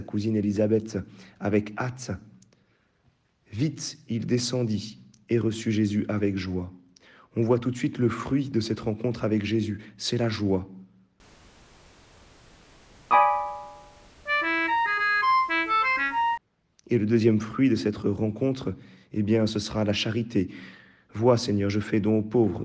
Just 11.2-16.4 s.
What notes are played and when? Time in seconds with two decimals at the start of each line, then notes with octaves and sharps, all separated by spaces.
13.11 D5 G#5 B5 D6 D#6
14.28 D5
14.43 E4
14.68 A#5
14.86 G#4
14.99 G#4
15.22 C6
15.50 E4
15.68 A4
15.84 C5
15.98 C#4
16.13 A#5